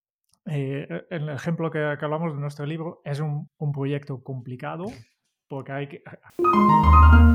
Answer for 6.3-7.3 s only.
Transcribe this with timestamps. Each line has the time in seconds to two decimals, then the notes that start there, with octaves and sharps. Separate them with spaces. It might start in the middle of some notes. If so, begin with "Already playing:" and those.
6.39 F4
6.44 D#6
6.53 G#3 C6
6.68 D#3 A#5
6.83 D#2 C6
6.93 D#6
6.98 D#2 F6
7.13 A#3 F6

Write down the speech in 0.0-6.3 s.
eh, el ejemplo que, hablamos de nuestro libro, es un, un proyecto complicado porque hay que,